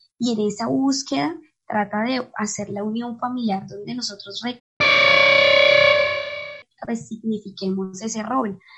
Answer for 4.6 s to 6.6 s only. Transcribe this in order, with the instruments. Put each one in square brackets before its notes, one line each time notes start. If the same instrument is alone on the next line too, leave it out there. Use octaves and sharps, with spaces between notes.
[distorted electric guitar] C#5 D5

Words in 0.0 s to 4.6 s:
Y en esa búsqueda trata de hacer la unión familiar donde nosotros